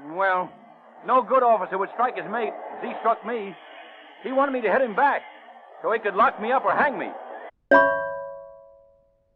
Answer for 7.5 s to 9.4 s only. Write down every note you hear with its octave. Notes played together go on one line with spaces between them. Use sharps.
C#5 E5 B5 C#6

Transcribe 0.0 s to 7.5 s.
Well, no good officer would strike his mate as he struck me. He wanted me to hit him back so he could lock me up or hang me.